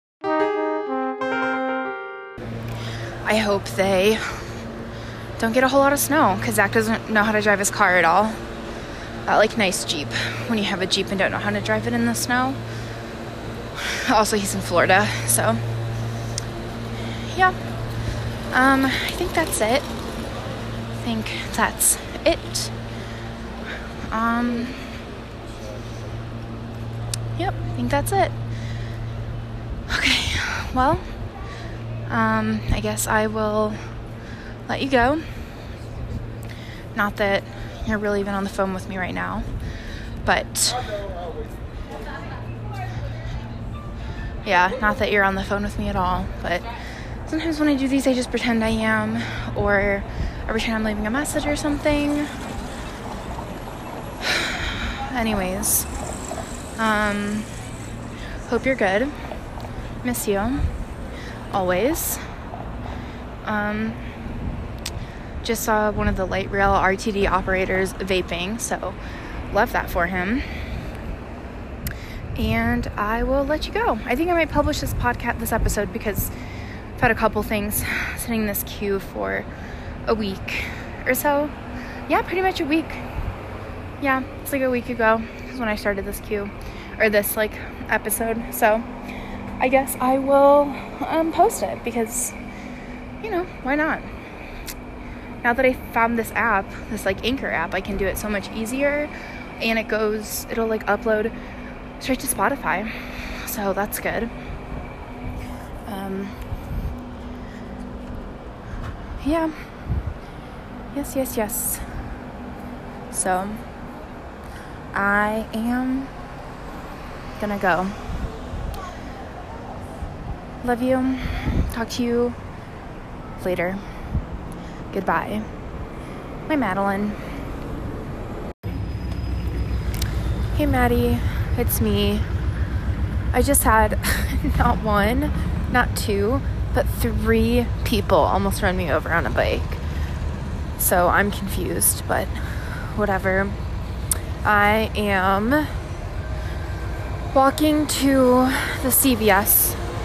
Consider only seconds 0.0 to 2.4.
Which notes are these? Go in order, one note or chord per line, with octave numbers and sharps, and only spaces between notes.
D#4 G4
G#4
D#4
C4
C4 C5
A#4
C5
C5
A#4
G4